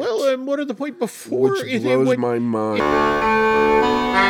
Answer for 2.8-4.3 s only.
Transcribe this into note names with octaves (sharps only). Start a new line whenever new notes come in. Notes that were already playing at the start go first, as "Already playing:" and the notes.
Already playing: D2
A3
A3
D2
B3
G3